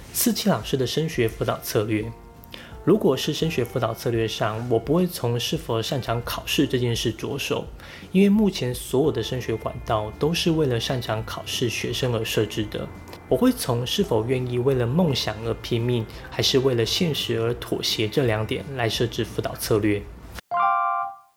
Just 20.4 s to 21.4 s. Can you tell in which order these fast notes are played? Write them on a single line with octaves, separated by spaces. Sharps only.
F5 C6 F6 D6 G5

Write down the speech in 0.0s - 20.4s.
四期老师的升学辅导策略。如果是升学辅导策略上，我不会从是否擅长考试这件事着手，因为目前所有的升学管道都是为了擅长考试学生而设置的。我会从是否愿意为了梦想而拼命，还是为了现实而妥协这两点来设置辅导策略。